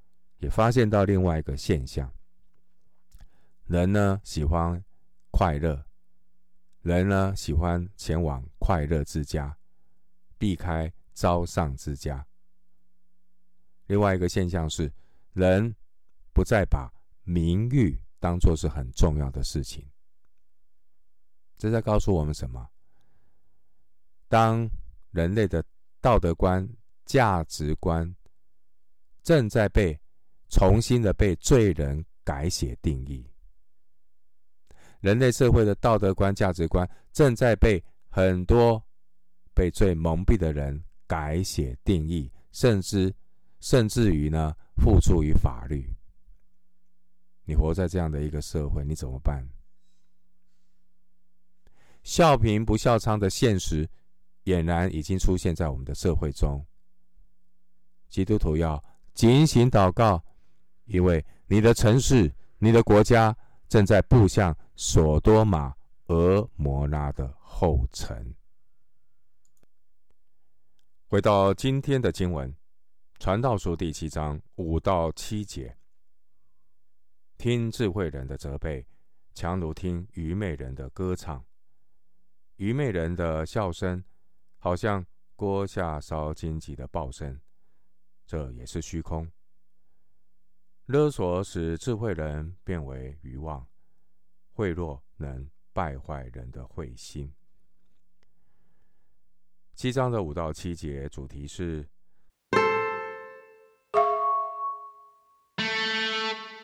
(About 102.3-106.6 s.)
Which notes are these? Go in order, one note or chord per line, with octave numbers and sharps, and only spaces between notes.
A4 C5
G#4 E5 F5 C#6
A3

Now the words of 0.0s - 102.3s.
也发现到另外一个现象：人呢喜欢快乐，人呢喜欢前往快乐之家，避开招上之家。另外一个现象是，人不再把名誉当作是很重要的事情。这在告诉我们什么？当人类的道德观、价值观正在被重新的被罪人改写定义，人类社会的道德观、价值观正在被很多被罪蒙蔽的人改写定义，甚至甚至于呢，付诸于法律。你活在这样的一个社会，你怎么办？笑贫不笑娼的现实，俨然已经出现在我们的社会中。基督徒要警醒祷告，因为你的城市、你的国家正在步向索多玛、俄摩拉的后尘。回到今天的经文，《传道书》第七章五到七节：听智慧人的责备，强如听愚昧人的歌唱。愚昧人的笑声，好像锅下烧荆棘的爆声，这也是虚空。勒索使智慧人变为愚妄，贿赂能败坏人的慧心。七章的五到七节主题是